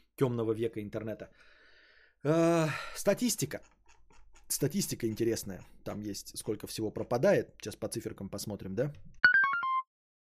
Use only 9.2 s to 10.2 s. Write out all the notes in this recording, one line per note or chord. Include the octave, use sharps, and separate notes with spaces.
F#6
G6
C#6
F6
C6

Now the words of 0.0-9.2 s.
темного века интернета. Э, статистика. Статистика интересная. Там есть сколько всего пропадает. Сейчас по циферкам посмотрим, да?